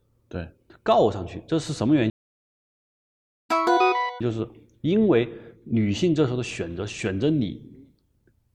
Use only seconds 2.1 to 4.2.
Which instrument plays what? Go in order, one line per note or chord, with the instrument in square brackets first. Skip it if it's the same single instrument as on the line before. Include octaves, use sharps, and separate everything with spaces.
[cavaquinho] E4 E5 C#6
[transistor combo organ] F4 [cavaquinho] B4 F#5
[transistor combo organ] F#4 D#6
B5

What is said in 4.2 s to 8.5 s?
就是因为女性这时候的选择，选择你